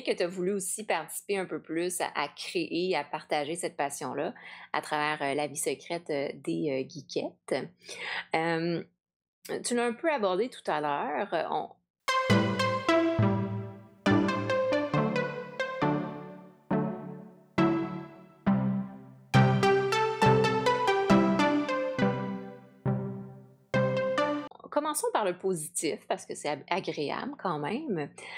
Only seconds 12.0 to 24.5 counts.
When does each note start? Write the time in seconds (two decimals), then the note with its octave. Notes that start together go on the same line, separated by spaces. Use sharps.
12.08 C5 C6
12.30 A2 G3 B4 B5
12.59 C5 C6
12.89 E4 E5
13.19 A2 G3
14.06 A2 G3 D4 D5
14.28 C5
14.50 C5
14.72 D4 D5
14.94 D3 F#3 A3 C5
15.16 B4
15.60 C5
15.82 D3 F#3 A3 D4 D5
16.71 D3 F#3 A3
17.58 D3 F#3 A3 E4 E5
18.46 C3 G3
19.34 C3 G3 G4 G5
19.63 G4 G5
19.92 A4 A5
20.22 C3 G3 A4 A5
20.44 A4 A5
20.66 B4 B5
20.88 G4 G5
21.10 C3 G3 E4 E5
21.39 D4 D5
21.69 C5
21.98 C3 G3 B4
22.86 C3 G3
23.74 C3 G3 C5
23.97 C5
24.18 D4 D5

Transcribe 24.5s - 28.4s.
commençons par le positif parce que c'est agréable quand même.